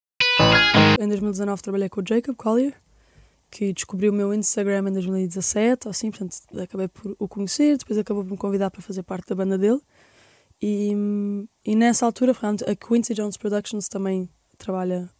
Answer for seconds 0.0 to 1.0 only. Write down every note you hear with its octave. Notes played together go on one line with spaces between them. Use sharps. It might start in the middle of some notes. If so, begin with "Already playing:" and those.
B4
A1 E7
G#4 F6 G#6
G#2 D#3 G#3 C4